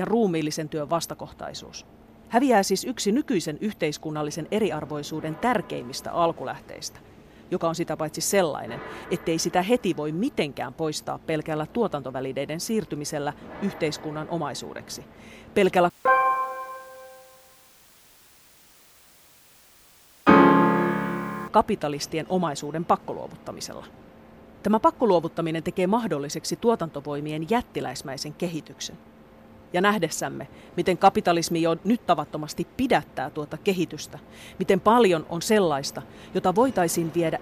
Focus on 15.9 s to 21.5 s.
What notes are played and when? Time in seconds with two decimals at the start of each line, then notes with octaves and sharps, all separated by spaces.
16.05 C5 G5
20.27 C#2 D3 F3 C#4 D#6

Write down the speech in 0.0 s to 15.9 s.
ruumiillisen työn vastakohtaisuus. Häviää siis yksi nykyisen yhteiskunnallisen eriarvoisuuden tärkeimmistä alkulähteistä, joka on sitä paitsi sellainen, ettei sitä heti voi mitenkään poistaa pelkällä tuotantovälineiden siirtymisellä yhteiskunnan omaisuudeksi, pelkällä